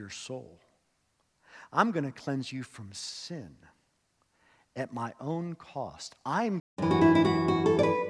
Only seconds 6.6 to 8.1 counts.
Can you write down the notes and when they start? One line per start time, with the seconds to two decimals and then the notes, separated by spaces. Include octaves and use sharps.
6.78 F#2 E3
6.91 F#4
7.01 E4
7.15 E4
7.25 F#4
7.48 F#4
7.66 A4
7.79 D5
7.83 B4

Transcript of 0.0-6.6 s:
your soul. I'm going to cleanse you from sin at my own cost. I'm